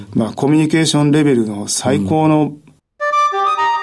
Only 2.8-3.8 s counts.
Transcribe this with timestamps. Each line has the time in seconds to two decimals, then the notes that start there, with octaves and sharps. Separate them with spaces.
3.00 D5
3.12 D6
3.33 G4
3.46 D#6
3.58 A#5